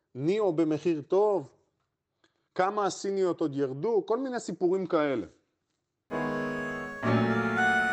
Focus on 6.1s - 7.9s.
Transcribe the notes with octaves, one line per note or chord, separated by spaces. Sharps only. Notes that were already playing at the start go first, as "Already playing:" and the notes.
Already playing: D#3 G#3 B3 E4 G#4 C#5
A#1 A#2 F#3 A3 C#4 D5
F5
F#5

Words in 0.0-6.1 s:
ניאו במחיר טוב, כמה הסיניות עוד ירדו, כל מיני סיפורים כאלה.